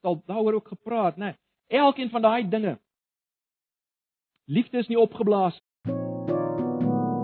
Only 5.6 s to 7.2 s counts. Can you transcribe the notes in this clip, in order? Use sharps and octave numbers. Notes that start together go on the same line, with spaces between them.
A#2 F3 C4 D#4 C#5
D#3 D#4 F4 C#5 D5
B3 F#4
A#2 D#3 F#3 G#3 A3 B3